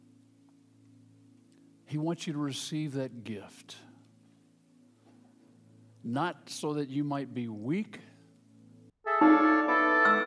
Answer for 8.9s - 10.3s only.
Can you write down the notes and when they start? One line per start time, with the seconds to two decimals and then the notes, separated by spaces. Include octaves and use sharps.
9.06 G#4 A4 E5
9.21 D#4 C#5 D5 F5
9.68 B3 E4 A4 D6
10.05 E6